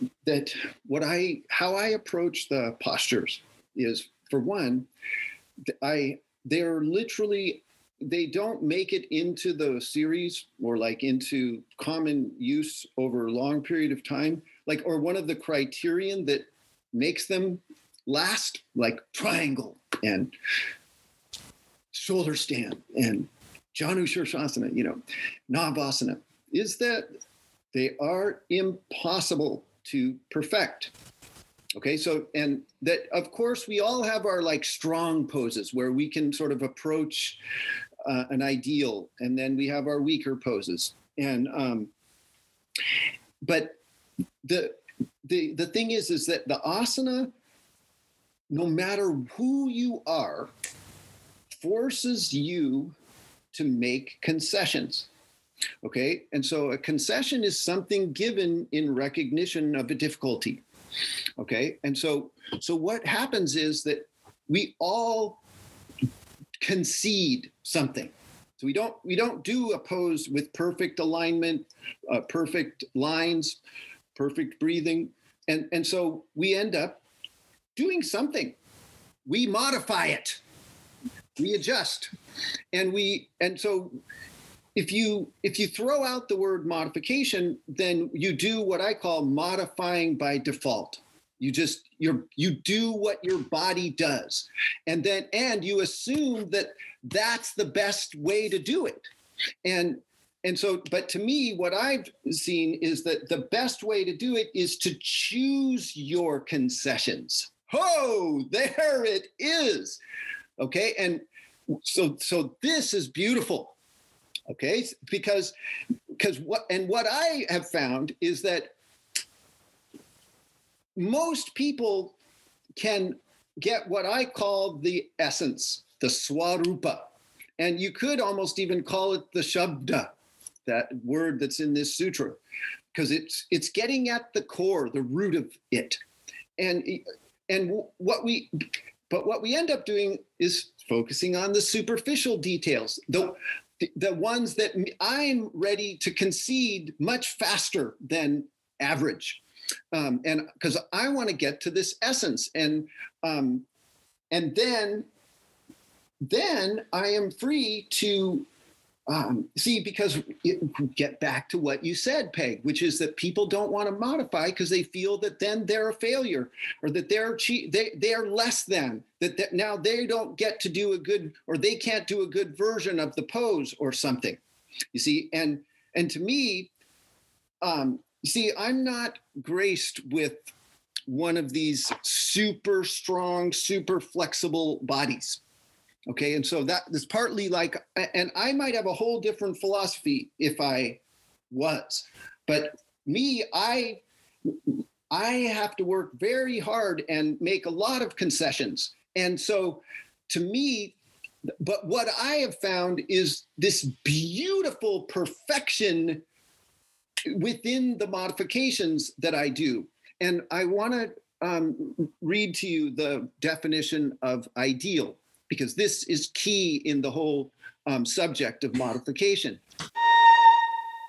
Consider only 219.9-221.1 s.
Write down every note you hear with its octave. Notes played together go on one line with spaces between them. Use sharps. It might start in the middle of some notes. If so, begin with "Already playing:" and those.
A#5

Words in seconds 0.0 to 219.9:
that what I how I approach the postures is for one I they're literally they don't make it into the series or like into common use over a long period of time like or one of the criterion that makes them last like triangle and shoulder stand and Janu Shirshasana, you know, Navasana, is that they are impossible to perfect. Okay, so and that of course we all have our like strong poses where we can sort of approach uh, an ideal, and then we have our weaker poses, and um, but the the the thing is is that the asana, no matter who you are, forces you to make concessions. Okay. And so a concession is something given in recognition of a difficulty. Okay. And so, so what happens is that we all concede something. So we don't we don't do a pose with perfect alignment, uh, perfect lines, perfect breathing, and and so we end up doing something. We modify it. We adjust. And we and so if you if you throw out the word modification then you do what i call modifying by default. You just you you do what your body does. And then and you assume that that's the best way to do it. And and so but to me what i've seen is that the best way to do it is to choose your concessions oh there it is. Okay and so so this is beautiful. Okay because because what and what i have found is that most people can get what i call the essence the swarupa. And you could almost even call it the shabda that word that's in this sutra because it's it's getting at the core the root of it. And and what we but what we end up doing is focusing on the superficial details, the, the ones that I'm ready to concede much faster than average. um, and because I want to get to this essence, and um, and then then I am free to um, see because it, get back to what you said, Peg, which is that people don't want to modify because they feel that then they're a failure or that they're che- they they are less than that, that now they don't get to do a good or they can't do a good version of the pose or something. You see, and and to me, um, see, I'm not graced with one of these super strong, super flexible bodies. Okay. And so that is partly like, and I might have a whole different philosophy if I was, but me, I, I have to work very hard and make a lot of concessions. And so to me, but what I have found is this beautiful perfection within the modifications that I do. And I want to um, read to you the definition of ideal, because this is key in the whole um, subject of modification.